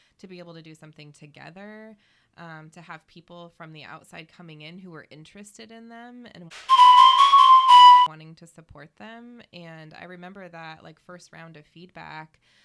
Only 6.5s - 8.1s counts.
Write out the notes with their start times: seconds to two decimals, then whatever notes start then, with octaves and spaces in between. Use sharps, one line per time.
6.70 C6
6.77 B5
6.97 C6
7.18 C#6
7.38 C6
7.68 B5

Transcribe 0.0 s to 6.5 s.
to be able to do something together, um, to have people from the outside coming in who were interested in them and